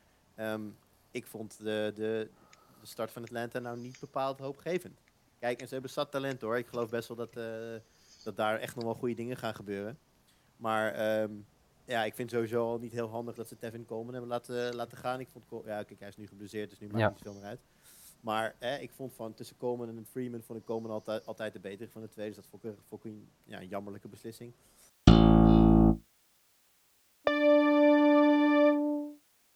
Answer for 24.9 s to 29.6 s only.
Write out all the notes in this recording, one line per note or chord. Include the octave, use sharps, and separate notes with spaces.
A1
D4 D5